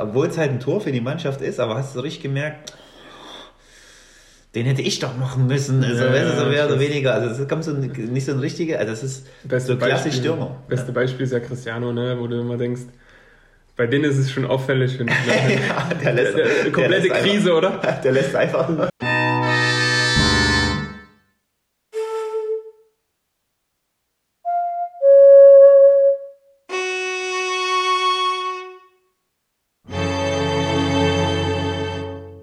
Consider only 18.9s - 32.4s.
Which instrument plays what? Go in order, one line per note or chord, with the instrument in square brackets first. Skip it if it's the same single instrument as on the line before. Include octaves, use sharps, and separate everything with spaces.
[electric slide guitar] B2 D#4 [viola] A5
[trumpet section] G4 A4 [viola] D#5 A5
[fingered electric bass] D2 G2 [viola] G#3
[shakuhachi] A4
[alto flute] F5
C#5
[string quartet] F#4
[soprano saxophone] C#6
[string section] F#2 C#3 E3 A4 G6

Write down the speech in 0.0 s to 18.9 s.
Obwohl es halt ein Tor für die Mannschaft ist, aber hast du richtig gemerkt, den hätte ich doch machen müssen. Also, Ja, weißt du, so ja, mehr oder weniger. Also, es kommt so ein, nicht so ein richtiger, also, das ist Beste so klassisch Beispiel- Stürmer. Beste Beispiel ist ja Cristiano, ne, wo du immer denkst, bei denen ist es schon auffällig, finde ich. Ne? ja, der lässt, Der- der- komplette lässt Krise, oder? Einfach, der lässt einfach.